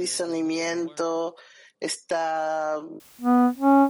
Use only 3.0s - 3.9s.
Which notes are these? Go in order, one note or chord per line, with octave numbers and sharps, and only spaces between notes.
B3
C#4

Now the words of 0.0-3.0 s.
discernimiento, está